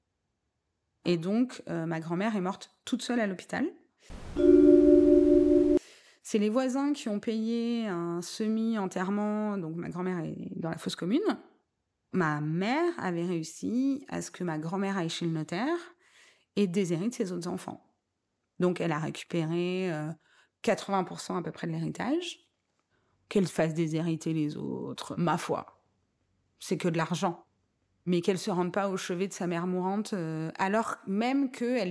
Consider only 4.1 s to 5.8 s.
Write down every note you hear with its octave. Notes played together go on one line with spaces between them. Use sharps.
D4 F4 F#4 D5